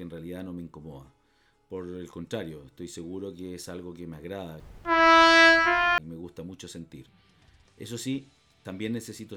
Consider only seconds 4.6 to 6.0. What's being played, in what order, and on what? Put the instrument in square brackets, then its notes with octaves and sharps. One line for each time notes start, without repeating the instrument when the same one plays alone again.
[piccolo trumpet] E4
F4